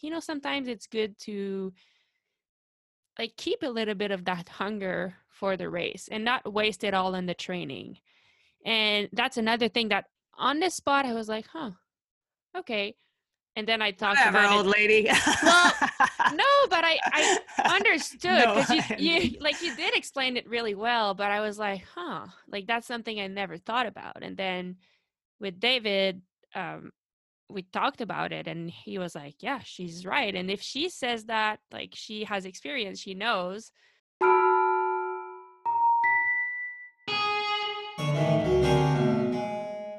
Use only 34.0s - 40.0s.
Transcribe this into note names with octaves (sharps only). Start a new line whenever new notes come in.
F#4 A5 B5 E6 F6 D7
A#5
B6
G#4
D3 C#5 C#6
A2 D#3 E3
C#2 F#3
D3 C4 G4 G#4 A#4 C#5
A1 B2
G#3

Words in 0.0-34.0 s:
you know sometimes it's good to like keep a little bit of that hunger for the race and not waste it all in the training. And that's another thing that on the spot i was like huh okay and then I talked Whatever, about old it. lady. well, no, but I, I understood because no, you, you like you did explain it really well. But I was like, huh, like that's something I never thought about. And then with David, um, we talked about it, and he was like, yeah, she's right. And if she says that, like she has experience, she knows.